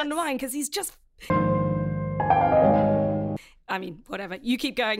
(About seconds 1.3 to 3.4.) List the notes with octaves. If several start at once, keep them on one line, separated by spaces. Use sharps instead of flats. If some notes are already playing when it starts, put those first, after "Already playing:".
Already playing: A#1 G#2 D#3 C5
G#5
G5
F5
D#5
G#1 G#2 G3 C#5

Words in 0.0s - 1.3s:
undermined because he's just.